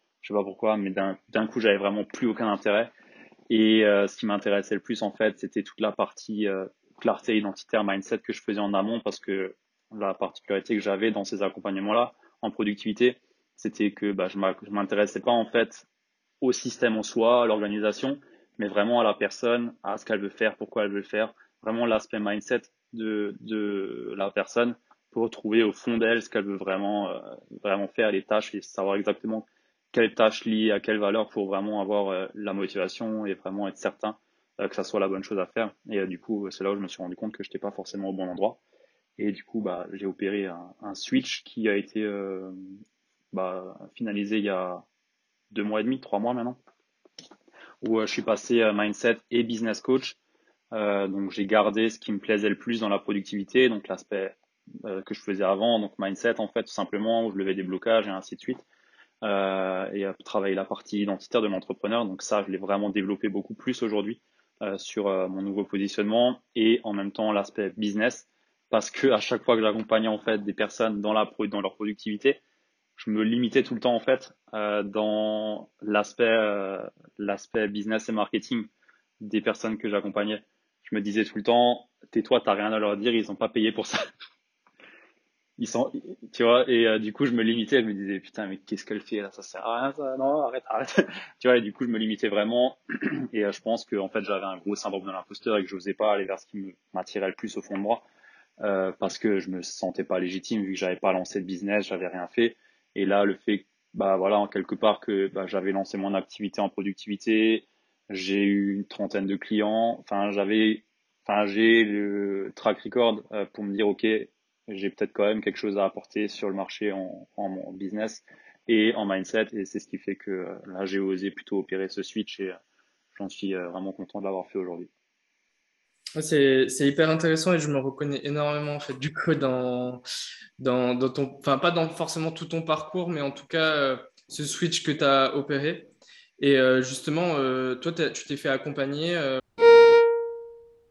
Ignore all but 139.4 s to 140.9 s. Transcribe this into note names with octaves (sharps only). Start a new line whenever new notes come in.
A#4